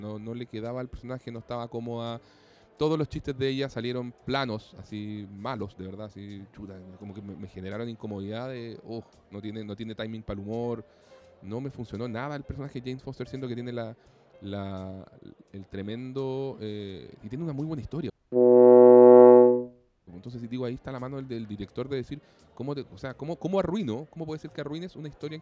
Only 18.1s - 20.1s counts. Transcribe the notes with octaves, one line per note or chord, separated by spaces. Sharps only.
B2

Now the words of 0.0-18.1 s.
No, no le quedaba al personaje, no estaba cómoda. Todos los chistes de ella salieron planos, así malos, de verdad, así chuta, como que me, me generaron incomodidad de, oh, no tiene, no tiene timing para el humor, no me funcionó nada el personaje de James Foster, siendo que tiene la, la, el tremendo eh, y tiene una muy buena historia.